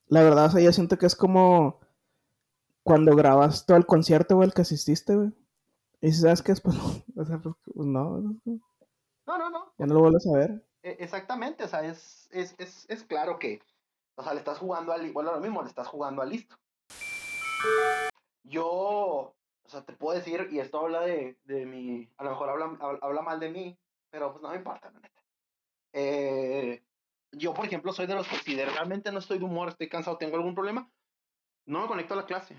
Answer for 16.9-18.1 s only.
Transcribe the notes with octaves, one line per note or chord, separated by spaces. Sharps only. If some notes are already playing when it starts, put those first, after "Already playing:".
D7
E6 C#7
A4 D6 F#6 G6 A6
F#5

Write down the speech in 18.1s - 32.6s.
Yo, o sea, te puedo decir, y esto habla de, de mi, a lo mejor habla, habla mal de mí, pero pues no me importa, la neta. Eh, yo, por ejemplo, soy de los que si realmente no estoy de humor, estoy cansado, tengo algún problema, no me conecto a la clase.